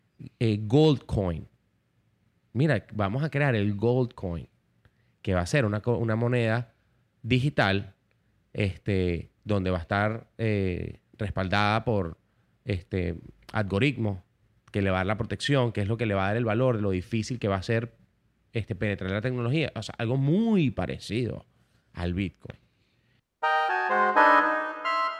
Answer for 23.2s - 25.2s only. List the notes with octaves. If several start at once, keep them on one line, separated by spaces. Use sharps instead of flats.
A#4 D#5 G5 A#5
F#4 G#5 A5
G#3 F#4 C5
D4 D#4 A4 B4 D#5 G#5
D#4
E5 C6 F6